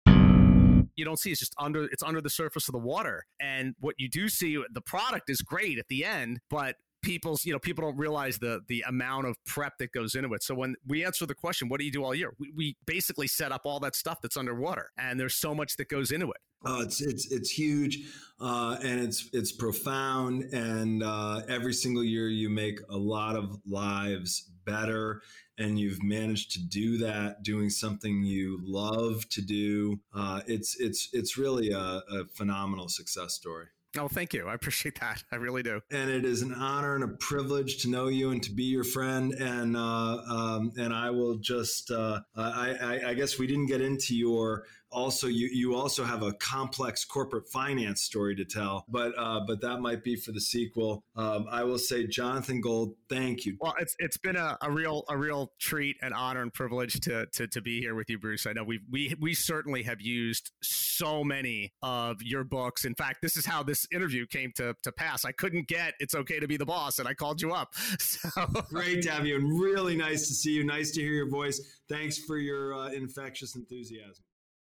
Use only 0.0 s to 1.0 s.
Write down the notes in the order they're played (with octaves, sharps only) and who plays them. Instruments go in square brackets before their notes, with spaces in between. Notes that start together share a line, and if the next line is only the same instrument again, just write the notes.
[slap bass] F#1 B1 G2